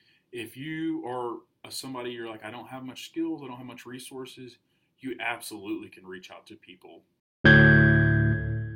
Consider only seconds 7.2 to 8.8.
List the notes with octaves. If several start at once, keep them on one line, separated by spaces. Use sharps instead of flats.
D2 A2 G6 G#6